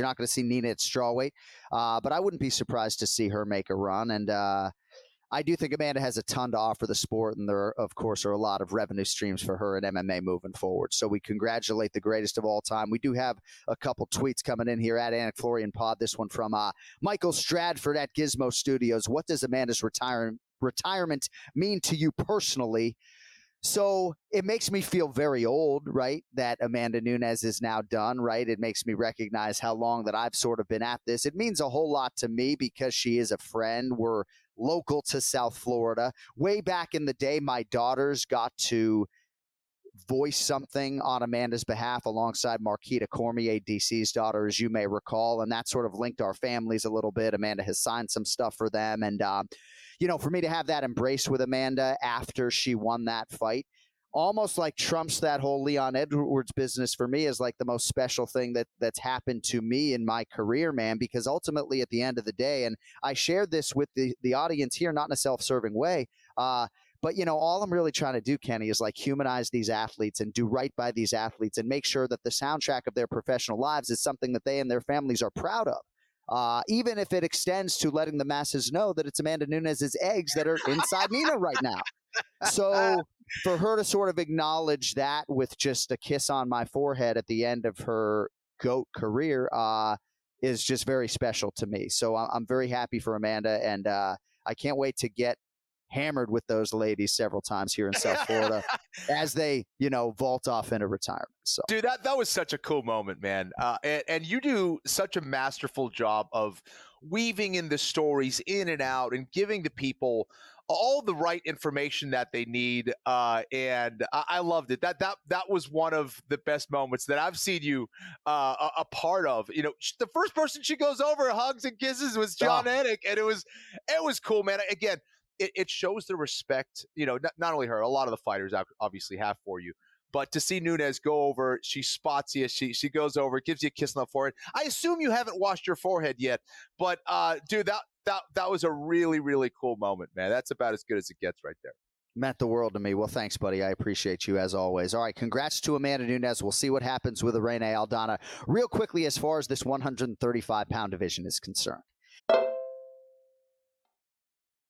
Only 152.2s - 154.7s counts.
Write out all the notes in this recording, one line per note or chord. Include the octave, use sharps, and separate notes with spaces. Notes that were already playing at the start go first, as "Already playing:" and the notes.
C5 E5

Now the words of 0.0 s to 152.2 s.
You're not going to see Nina at strawweight, uh, but I wouldn't be surprised to see her make a run. And uh, I do think Amanda has a ton to offer the sport, and there, of course, are a lot of revenue streams for her in MMA moving forward. So we congratulate the greatest of all time. We do have a couple tweets coming in here at Anik Florian Pod. This one from uh, Michael Stradford at Gizmo Studios. What does Amanda's retire- retirement mean to you personally? So it makes me feel very old, right? That Amanda Nunes is now done, right? It makes me recognize how long that I've sort of been at this. It means a whole lot to me because she is a friend. We're local to South Florida. Way back in the day, my daughters got to voice something on Amanda's behalf alongside Marquita Cormier, DC's daughter, as you may recall. And that sort of linked our families a little bit. Amanda has signed some stuff for them. And, um, you know, for me to have that embrace with Amanda after she won that fight, almost like trumps that whole Leon Edwards business for me is like the most special thing that that's happened to me in my career, man. Because ultimately, at the end of the day, and I shared this with the the audience here, not in a self serving way. Uh, but you know, all I'm really trying to do, Kenny, is like humanize these athletes and do right by these athletes and make sure that the soundtrack of their professional lives is something that they and their families are proud of. Uh, even if it extends to letting the masses know that it's Amanda Nunes' eggs that are inside Nina right now. So for her to sort of acknowledge that with just a kiss on my forehead at the end of her goat career uh, is just very special to me. So I'm very happy for Amanda, and uh, I can't wait to get hammered with those ladies several times here in South Florida as they, you know, vault off into retirement. So Dude, that, that was such a cool moment, man. Uh, and, and you do such a masterful job of weaving in the stories in and out and giving the people all the right information that they need. Uh, and I, I loved it. That that that was one of the best moments that I've seen you uh, a, a part of. You know, the first person she goes over, hugs and kisses was John Oh. Anik, and it was it was cool, man. Again. It, it shows the respect, you know, not, not only her, a lot of the fighters obviously have for you, but to see Nunes go over, she spots you, she she goes over, gives you a kiss on the forehead. I assume you haven't washed your forehead yet, but uh, dude, that that that was a really really cool moment, man. That's about as good as it gets right there. meant the world to me. Well, thanks, buddy. I appreciate you as always. All right, congrats to Amanda Nunes. We'll see what happens with Irene Aldana. Real quickly, as far as this 135 pound division is concerned.